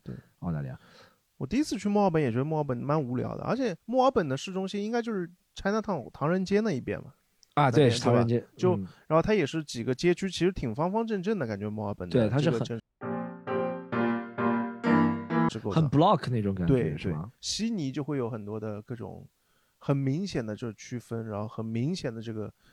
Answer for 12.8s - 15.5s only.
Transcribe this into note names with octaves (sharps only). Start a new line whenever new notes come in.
A#2 F3 C4 G4
A#2 F3 C4 G4
A#2 G3 A#3 F4
A#2 G3 A#3 F4
G2 E3 A#3
E3 A#3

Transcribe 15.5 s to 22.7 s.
很 block 那种感觉，对是吧？悉尼就会有很多的各种很明显的这区分，然后很明显的这个